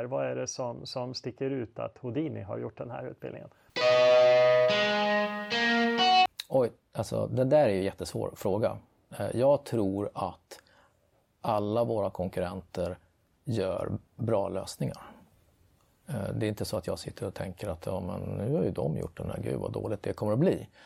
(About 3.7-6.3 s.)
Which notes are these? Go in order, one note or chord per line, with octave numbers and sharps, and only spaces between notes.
B4 D#5
G#3
A#3
F#4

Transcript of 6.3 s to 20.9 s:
Oj, alltså det där är ju en jättesvår fråga. Eh, jag tror att alla våra konkurrenter gör bra lösningar. Eh, det är inte så att jag sitter och tänker att ja, men nu har ju de gjort den här, gud vad dåligt det kommer att bli.